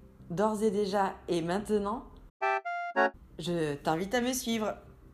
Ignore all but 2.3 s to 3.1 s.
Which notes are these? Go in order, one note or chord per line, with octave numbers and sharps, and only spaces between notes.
G4 E5 G5 A5
F5
A3 C#4 F#4 C#5 A#5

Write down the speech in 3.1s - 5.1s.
je t'invite à me suivre.